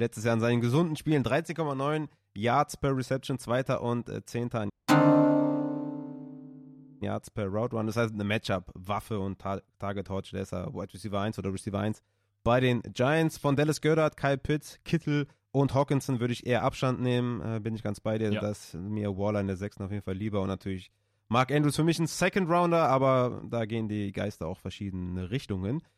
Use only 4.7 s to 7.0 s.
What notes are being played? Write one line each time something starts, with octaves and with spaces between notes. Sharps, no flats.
D3 D#3 C4 D4 D#4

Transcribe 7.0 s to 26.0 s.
Yards per Route Run. Das heißt eine Matchup-Waffe und Ta Target Hodge, der ist ja Wide Receiver 1 oder Receiver 1. Bei den Giants von Dallas Goddard, Kyle Pitts, Kittel und Hawkinson würde ich eher Abstand nehmen. Äh, bin ich ganz bei dir. Ja. Das mir Waller in der sechsten auf jeden Fall lieber und natürlich Mark Andrews für mich ein Second Rounder, aber da gehen die Geister auch verschiedene Richtungen.